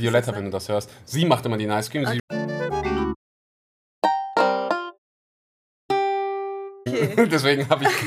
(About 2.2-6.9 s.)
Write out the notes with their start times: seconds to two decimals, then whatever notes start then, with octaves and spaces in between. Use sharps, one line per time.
2.30 D3 F3 A3 C#4 D5
2.47 D5
2.59 B4
2.71 D2 B3 G4 G#4 D#5 G#5
2.83 G#3 A3 C#4 F#4 G4
2.97 E4 B5 D6
4.04 G5 A#5
4.37 G3 C4 A#4
4.71 F4
5.90 G4